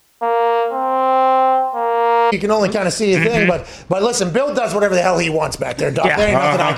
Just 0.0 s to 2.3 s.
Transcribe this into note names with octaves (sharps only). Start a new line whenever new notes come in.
A#3
C4
A#3